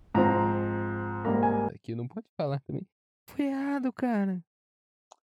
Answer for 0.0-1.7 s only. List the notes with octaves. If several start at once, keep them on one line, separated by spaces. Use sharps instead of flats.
G#2 F3 C4 A#5
G#2 G3 A#3 A#5
G#5